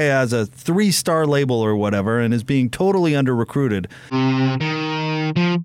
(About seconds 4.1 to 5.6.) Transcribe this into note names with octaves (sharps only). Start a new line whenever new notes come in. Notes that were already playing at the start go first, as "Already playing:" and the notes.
Already playing: C3
D#3
F3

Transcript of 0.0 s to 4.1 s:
has a three star label or whatever, and is being totally under recruited.